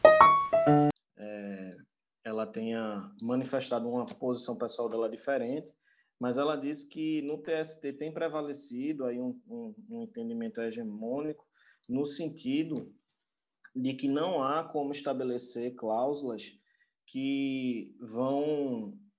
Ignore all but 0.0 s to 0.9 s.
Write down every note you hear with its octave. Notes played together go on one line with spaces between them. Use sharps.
D#5
C#6
E5
D3